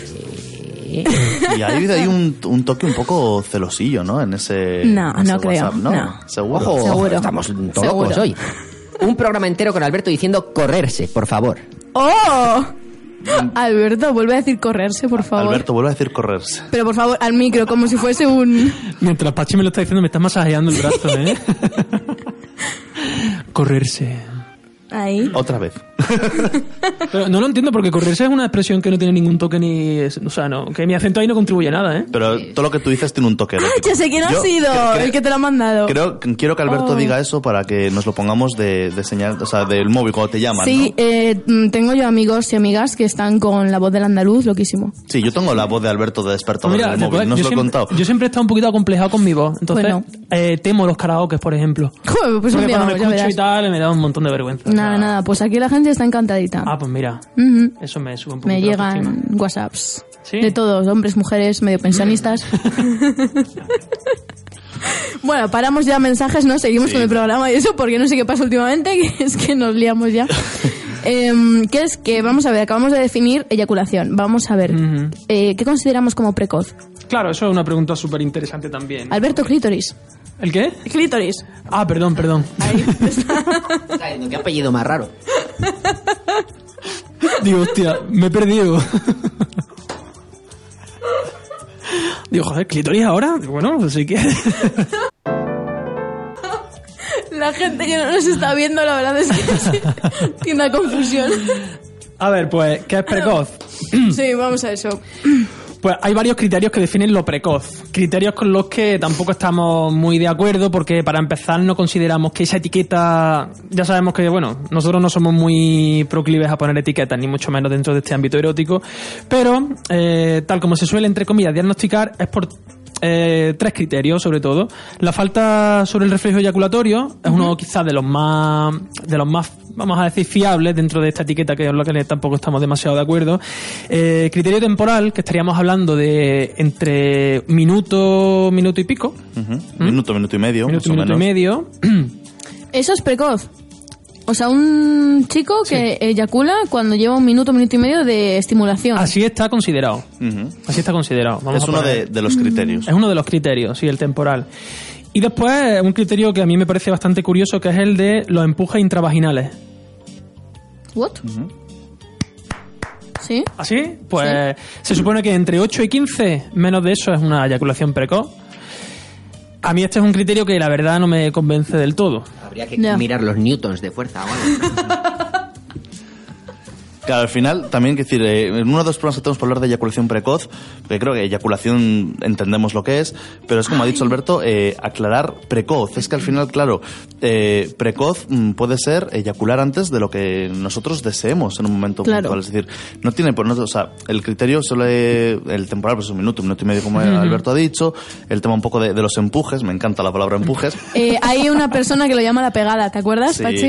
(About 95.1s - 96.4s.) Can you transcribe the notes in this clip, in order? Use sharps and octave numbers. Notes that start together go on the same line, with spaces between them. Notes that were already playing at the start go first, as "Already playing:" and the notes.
E2 D3 F3 A3 C5 E5
B4 D5
D5
C5
B4
A4 C5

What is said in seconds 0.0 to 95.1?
Y ahí hay un, un toque un poco celosillo, ¿no? En ese, No, en ese no creo, WhatsApp, ¿no? no. Seguro. Ojo, Seguro. estamos todos Seguro. locos hoy. Un programa entero con Alberto diciendo correrse, por favor. ¡Oh! Alberto, vuelve a decir correrse, por favor. Alberto, vuelve a decir correrse. Pero por favor, al micro, como si fuese un. Mientras Pachi me lo está diciendo, me está masajeando el brazo, ¿eh? Correrse. Ahí. Otra vez. Pero no lo entiendo porque correrse es una expresión que no tiene ningún toque ni... es- O sea, no, que mi acento ahí no contribuye a nada, ¿eh? Pero todo lo que tú dices tiene un toque. ¡Ah, ya sé quién ha sido! el que te lo ha mandado. Creo, quiero que Alberto Oh. diga eso para que nos lo pongamos de, de señal, o sea, del móvil cuando te llaman, Sí, ¿no? eh, mm, tengo yo amigos y amigas que están con la voz del andaluz, loquísimo. Sí, yo tengo la voz de Alberto de despertador Mira, en el te móvil, no os he siempre, contado. yo siempre he estado un poquito acomplejado con mi voz. Entonces, Bueno. eh, temo los karaokes, por ejemplo. Joder, pues un Porque día cuando me escucho y tal, me da un montón de vergüenza. Nada, O sea, nada, pues aquí la gente está encantadita. Ah, pues mira, Ujú. eso me sube un poco Me llegan whatsapps. ¿Sí? De todos, hombres, mujeres, medio pensionistas. bueno, paramos ya mensajes, ¿no? Seguimos Sí. con el programa y eso, porque no sé qué pasa últimamente, que es que nos liamos ya. Em, ¿Qué es que, vamos a ver, acabamos de definir eyaculación. Vamos a ver, Ujú. eh, ¿qué consideramos como precoz? Claro, eso es una pregunta súper interesante también. Alberto, clítoris. ¿El qué? Clítoris. Ah, perdón, perdón. Ahí está. ¿Qué apellido más raro? Digo, hostia, me he perdido. Digo, joder, clítoris ahora. Bueno, pues sí que.